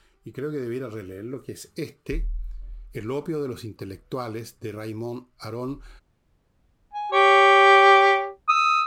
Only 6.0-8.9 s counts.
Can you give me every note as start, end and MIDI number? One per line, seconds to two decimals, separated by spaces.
6.94 7.08 80
7.12 8.29 67
7.12 8.29 73
8.49 8.83 87
8.49 8.83 88